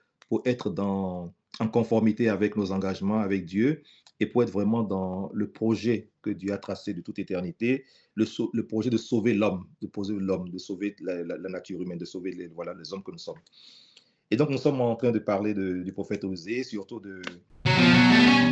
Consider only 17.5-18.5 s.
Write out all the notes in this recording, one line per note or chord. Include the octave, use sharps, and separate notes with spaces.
F#3
B2 F3
B2 F#3
G3 A3
B3
C#4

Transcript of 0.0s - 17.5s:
pour être dans, en conformité avec nos engagements avec Dieu et pour être vraiment dans le projet que Dieu a tracé de toute éternité, le, projet de sauver l'homme, de poser l'homme, de sauver la, nature humaine, de sauver les hommes que nous sommes. Et donc nous sommes en train de parler du prophète Osée, surtout de,